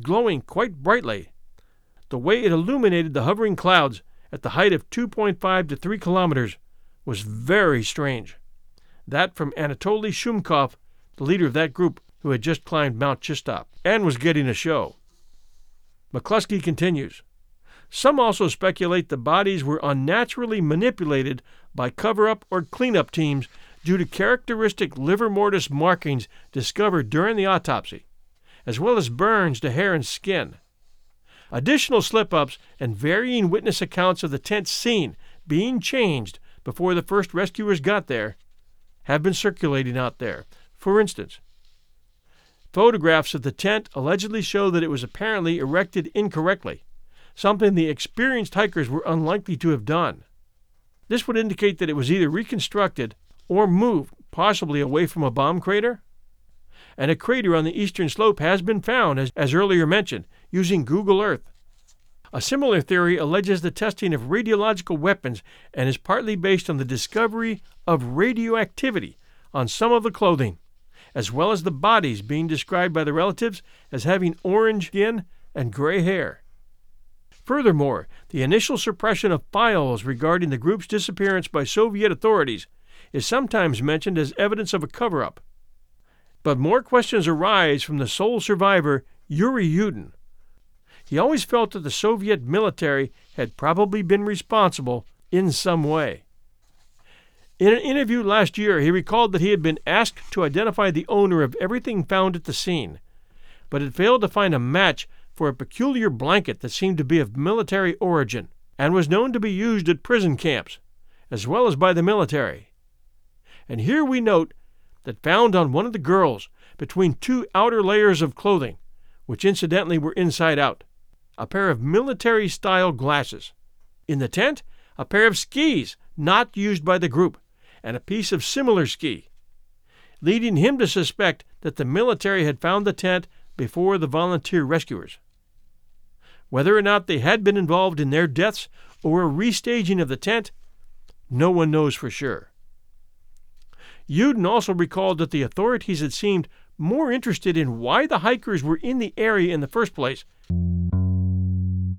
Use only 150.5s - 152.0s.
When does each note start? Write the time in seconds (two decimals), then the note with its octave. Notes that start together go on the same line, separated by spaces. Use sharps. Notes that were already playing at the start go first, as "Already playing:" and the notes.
Already playing: F2
150.92 F#2